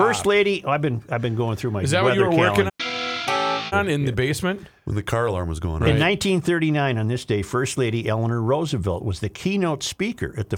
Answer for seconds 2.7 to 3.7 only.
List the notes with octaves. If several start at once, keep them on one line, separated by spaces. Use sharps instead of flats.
B3 E4 F5
A2 E3 C#4 G4 A4